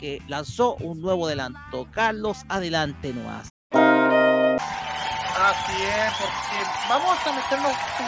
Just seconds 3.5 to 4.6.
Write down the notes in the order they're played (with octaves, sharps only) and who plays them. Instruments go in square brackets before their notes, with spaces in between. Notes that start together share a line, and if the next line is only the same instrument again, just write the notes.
[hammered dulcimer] C3 A#4 F5 [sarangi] D#4
[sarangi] D#5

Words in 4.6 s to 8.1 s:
Así es, porque vamos a meternos